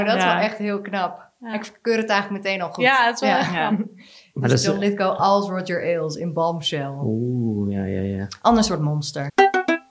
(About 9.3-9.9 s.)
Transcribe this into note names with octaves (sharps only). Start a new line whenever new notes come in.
G4
F#4
E4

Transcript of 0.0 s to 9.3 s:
dat is Ja. wel echt heel knap. Ja. Ik keur het eigenlijk meteen al goed. Ja, het is wel Ja. Maar Dus. John Lithgow als Roger Ailes in Bombshell. Oeh, ja, ja, ja. Ander soort monster.